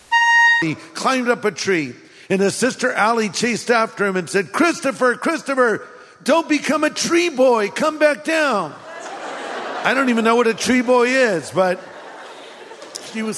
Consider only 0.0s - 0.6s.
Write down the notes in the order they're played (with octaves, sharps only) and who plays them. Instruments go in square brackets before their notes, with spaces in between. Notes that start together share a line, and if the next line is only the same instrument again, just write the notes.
[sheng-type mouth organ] A#5